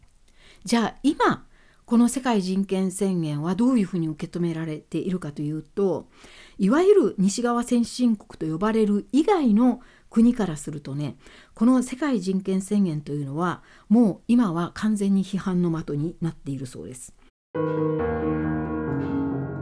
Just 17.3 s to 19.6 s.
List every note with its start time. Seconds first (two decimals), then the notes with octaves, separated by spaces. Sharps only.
17.55 D#3 B4
17.77 D#3
17.99 D#2
18.22 D#3
18.44 D#2
18.66 D#3
18.88 F#1
19.10 C#3
19.32 F#1